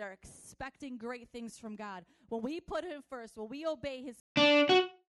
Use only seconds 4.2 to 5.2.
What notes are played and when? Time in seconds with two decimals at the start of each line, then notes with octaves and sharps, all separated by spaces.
4.37 D4
4.69 F#4